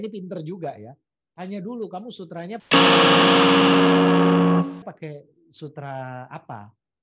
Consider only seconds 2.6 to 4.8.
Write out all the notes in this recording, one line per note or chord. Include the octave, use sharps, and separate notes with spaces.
F3 C#4 A#4 C5 C#5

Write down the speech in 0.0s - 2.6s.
ini pinter juga ya. Tanya dulu kamu sutranya